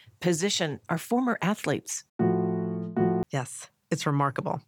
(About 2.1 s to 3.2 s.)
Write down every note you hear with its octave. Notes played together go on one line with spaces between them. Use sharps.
A2 F3 F#4
A2 F3 F#4